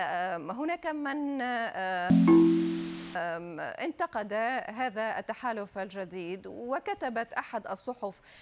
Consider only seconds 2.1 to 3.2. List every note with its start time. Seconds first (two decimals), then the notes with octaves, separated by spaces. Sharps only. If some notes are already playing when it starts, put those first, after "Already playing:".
Already playing: F3 A3 C4
2.28 E4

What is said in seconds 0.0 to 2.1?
هناك من